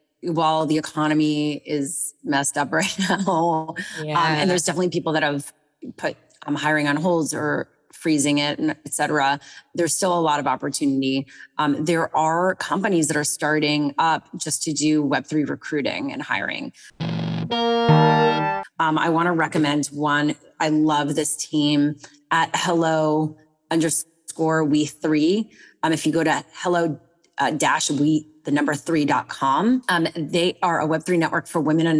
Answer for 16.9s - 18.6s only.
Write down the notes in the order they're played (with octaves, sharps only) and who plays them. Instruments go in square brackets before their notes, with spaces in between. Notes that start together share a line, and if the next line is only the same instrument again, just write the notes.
[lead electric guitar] A#2 E3
[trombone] A#3 [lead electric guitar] A#4
[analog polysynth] D#3 [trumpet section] G3 A5